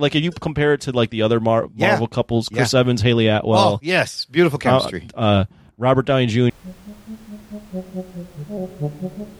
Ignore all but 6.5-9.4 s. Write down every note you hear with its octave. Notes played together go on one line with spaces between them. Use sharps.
F#3
G#3
A3
G#3
G#3
F#3
F#3
F3
D3
G#3
F#3
D3
F#3
G#3